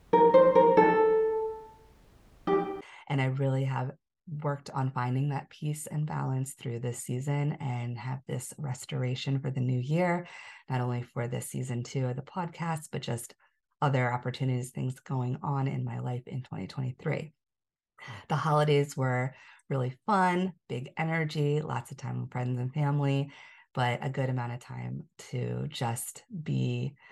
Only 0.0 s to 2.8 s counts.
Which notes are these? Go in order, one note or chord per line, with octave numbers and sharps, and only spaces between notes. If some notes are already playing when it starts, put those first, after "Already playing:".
A#4
C5
A#4
A4
G4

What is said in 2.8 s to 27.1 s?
And I really have worked on finding that peace and balance through this season and have this restoration for the new year, not only for this season two of the podcast, but just other opportunities, things going on in my life in 2023. The holidays were really fun, big energy, lots of time with friends and family, but a good amount of time to just be,